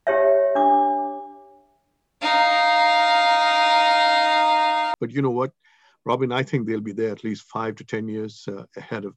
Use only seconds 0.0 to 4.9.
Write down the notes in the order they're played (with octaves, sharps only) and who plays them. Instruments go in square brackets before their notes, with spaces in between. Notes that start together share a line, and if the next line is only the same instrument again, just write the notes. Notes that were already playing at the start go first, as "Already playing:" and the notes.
[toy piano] G4 C#5 E5
D4 D6
[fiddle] D#4 F5